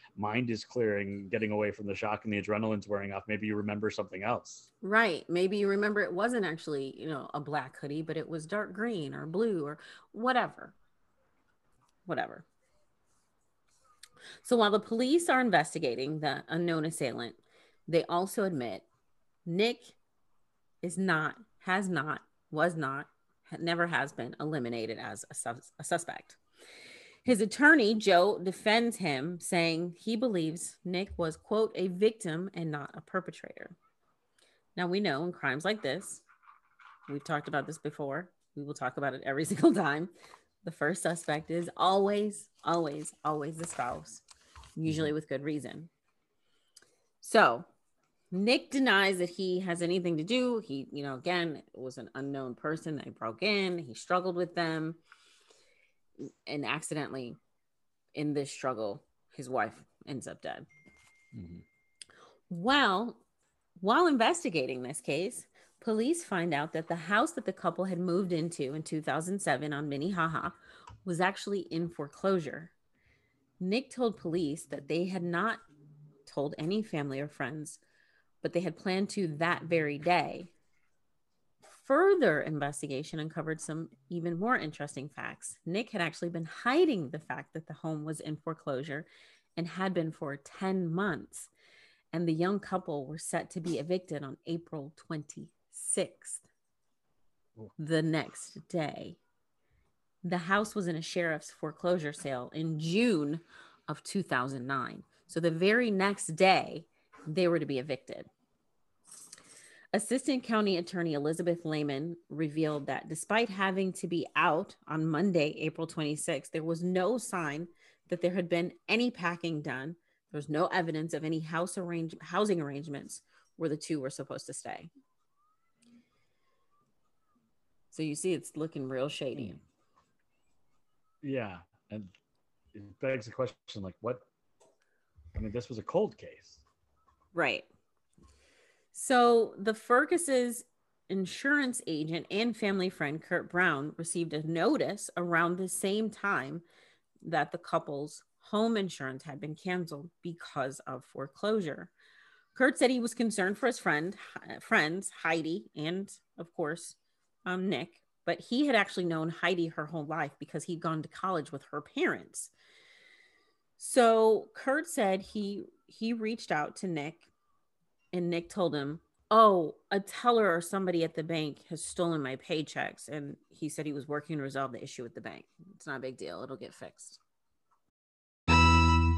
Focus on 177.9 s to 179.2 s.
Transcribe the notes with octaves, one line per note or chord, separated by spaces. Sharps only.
E2 B5 E6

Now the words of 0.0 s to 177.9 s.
mind is clearing, getting away from the shock and the adrenaline's wearing off, maybe you remember something else. Right. Maybe you remember it wasn't actually, you know, a black hoodie, but it was dark green or blue or whatever. Whatever. So while the police are investigating the unknown assailant, they also admit Nick is not, has not, was not, never has been eliminated as a, sus- a suspect. His attorney, Joe, defends him, saying he believes Nick was, quote, a victim and not a perpetrator. Now, we know in crimes like this, we've talked about this before, we will talk about it every single time. The first suspect is always, always, always the spouse, usually mm-hmm. with good reason. So, Nick denies that he has anything to do. He, you know, again, was an unknown person that broke in. He struggled with them. And accidentally, in this struggle, his wife ends up dead. Mm-hmm. Well, while investigating this case, police find out that the house that the couple had moved into in 2007 on Minnehaha was actually in foreclosure. Nick told police that they had not told any family or friends, but they had planned to that very day further investigation uncovered some even more interesting facts. Nick had actually been hiding the fact that the home was in foreclosure and had been for 10 months. And the young couple were set to be evicted on April 26th, the next day. The house was in a sheriff's foreclosure sale in June of 2009. So the very next day, they were to be evicted. Assistant County Attorney Elizabeth Lehman revealed that despite having to be out on Monday, April 26, there was no sign that there had been any packing done. There was no evidence of any house arrange- housing arrangements where the two were supposed to stay. So you see, it's looking real shady. Hmm. Yeah, and it begs the question: like, what? I mean, this was a cold case, right? So the Firkus's insurance agent and family friend Kurt Brown received a notice around the same time that the couple's home insurance had been canceled because of foreclosure. Kurt said he was concerned for his friend, friends Heidi, and of course, um, Nick. But he had actually known Heidi her whole life because he'd gone to college with her parents. So Kurt said he he reached out to Nick and Nick told him, "Oh, a teller or somebody at the bank has stolen my paychecks." And he said he was working to resolve the issue with the bank. It's not a big deal; it'll get fixed.